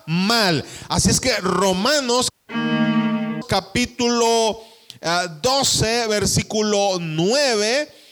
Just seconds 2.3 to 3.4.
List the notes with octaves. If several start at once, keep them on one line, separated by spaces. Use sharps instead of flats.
D#3 A3 A#3